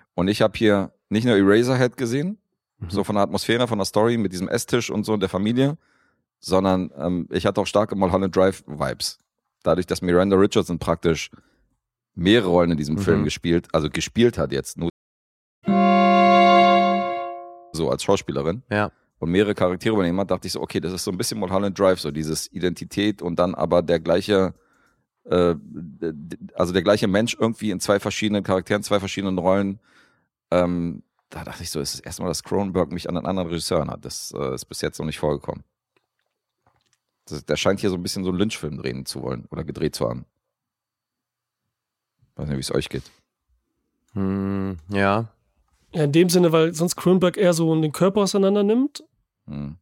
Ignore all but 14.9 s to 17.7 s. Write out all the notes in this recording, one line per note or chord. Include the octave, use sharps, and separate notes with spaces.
G3 F4 C#5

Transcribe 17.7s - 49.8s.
so als Schauspielerin Ja. und mehrere Charaktere übernehmen hat, dachte ich so, okay, das ist so ein bisschen Mulholland Drive, so dieses Identität und dann aber der gleiche, äh, also der gleiche Mensch irgendwie in zwei verschiedenen Charakteren, zwei verschiedenen Rollen. Ähm, da dachte ich so, es ist erstmal, dass Cronenberg mich an einen anderen Regisseur hat. Das äh, ist bis jetzt noch nicht vorgekommen. Das, der scheint hier so ein bisschen so einen Lynch-Film drehen zu wollen oder gedreht zu haben. Weiß nicht, wie es euch geht. Hm, ja. Ja, in dem Sinne, weil sonst Kronberg eher so den Körper auseinander nimmt. Hm.